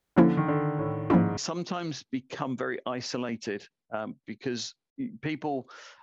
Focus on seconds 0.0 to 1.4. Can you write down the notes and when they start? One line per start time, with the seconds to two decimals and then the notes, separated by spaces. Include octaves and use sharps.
0.16 D3 F3 A#3 C#4 E4
0.37 D#3
0.48 D3
0.79 A2
1.10 G#2 F3 A#3 C#4 E4